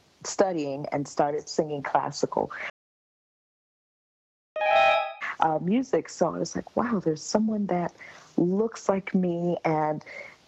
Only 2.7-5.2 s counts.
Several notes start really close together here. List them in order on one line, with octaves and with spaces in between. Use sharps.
D#5 G#5 G5 E5 D#6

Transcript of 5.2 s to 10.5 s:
uh, music. So I was like, wow, there's someone that looks like me and